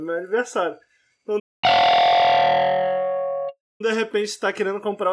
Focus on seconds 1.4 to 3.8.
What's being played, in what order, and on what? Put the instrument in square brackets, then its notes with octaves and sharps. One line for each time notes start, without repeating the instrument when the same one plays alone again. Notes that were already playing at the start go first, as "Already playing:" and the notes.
[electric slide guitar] C#5 F5 F#5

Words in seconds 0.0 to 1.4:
meu aniversário. Então,